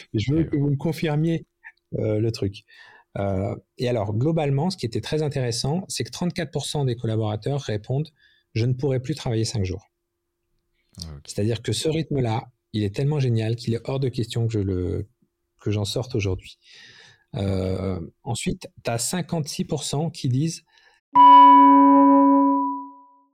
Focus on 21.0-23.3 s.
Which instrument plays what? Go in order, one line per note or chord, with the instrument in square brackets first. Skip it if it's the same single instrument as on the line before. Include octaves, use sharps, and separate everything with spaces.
[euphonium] C#4 [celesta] B5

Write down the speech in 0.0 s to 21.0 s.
Je veux que vous me confirmiez euh, le truc. Euh, et alors, globalement, ce qui était très intéressant, c'est que 34% des collaborateurs répondent Je ne pourrai plus travailler 5 jours. Ah, C'est-à-dire que ce rythme-là, il est tellement génial qu'il est hors de question que je le que j'en sorte aujourd'hui. Euh, ensuite, tu as 56% qui disent